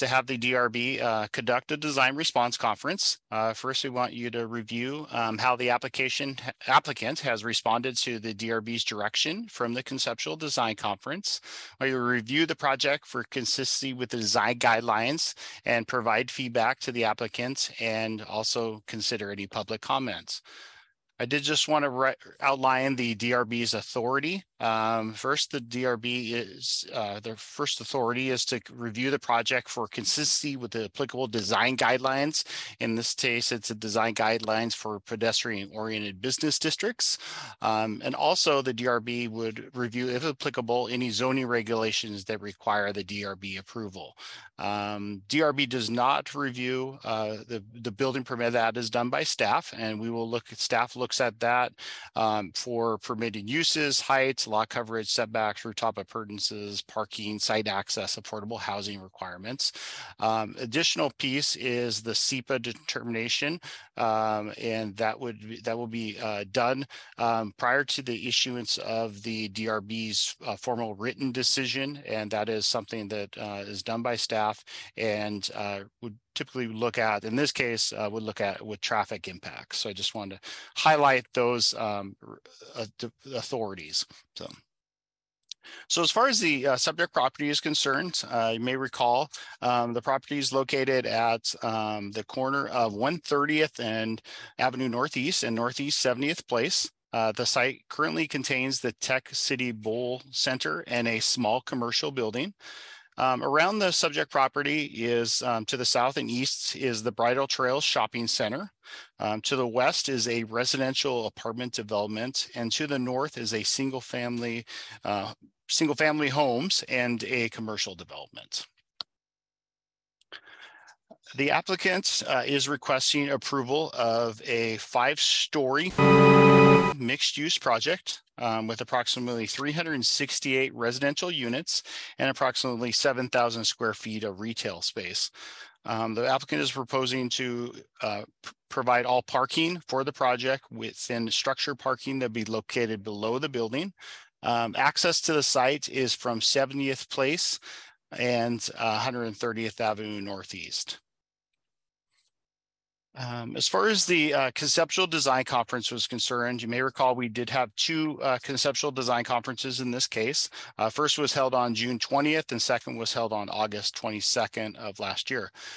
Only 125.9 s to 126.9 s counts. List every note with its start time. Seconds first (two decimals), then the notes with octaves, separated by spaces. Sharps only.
125.98 C#3 F#3 G3 A4 B5 D#6